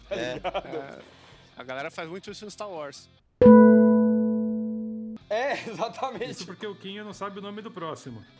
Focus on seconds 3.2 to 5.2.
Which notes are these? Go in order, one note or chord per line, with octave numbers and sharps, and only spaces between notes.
A3 B4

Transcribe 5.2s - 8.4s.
É, Isso exatamente. porque o Kinho não sabe o nome do próximo.